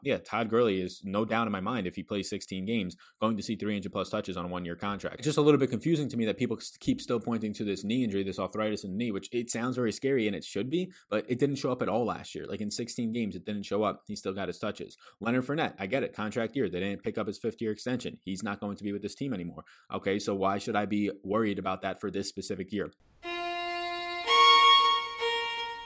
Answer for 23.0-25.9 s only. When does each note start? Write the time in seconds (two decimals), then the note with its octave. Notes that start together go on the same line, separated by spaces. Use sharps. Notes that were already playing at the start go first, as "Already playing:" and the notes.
23.24 F4
24.25 A#4 C#6
25.19 A#4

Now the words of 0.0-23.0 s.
Yeah, Todd Gurley is no doubt in my mind if he plays 16 games, going to see 300 plus touches on a one year contract. It's just a little bit confusing to me that people keep still pointing to this knee injury, this arthritis the knee, which it sounds very scary and it should be, but it didn't show up at all last year. Like in 16 games, it didn't show up. He still got his touches. Leonard Fournette, I get it, contract year. They didn't pick up his fifth year extension. He's not going to be with this team anymore. Okay, so why should I be worried about that for this specific year?